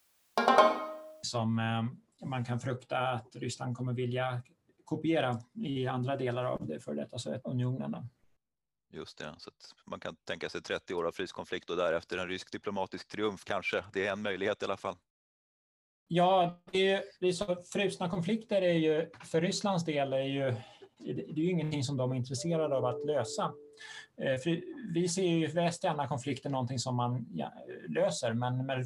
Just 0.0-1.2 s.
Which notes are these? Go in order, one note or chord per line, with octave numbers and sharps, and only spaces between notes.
A#3
C4
D#4